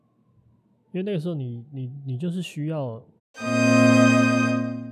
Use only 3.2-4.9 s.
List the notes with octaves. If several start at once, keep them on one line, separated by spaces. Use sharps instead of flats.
A#2 C4 D#5 D#6 G6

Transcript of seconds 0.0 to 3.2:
因为那个时候你你你就是需要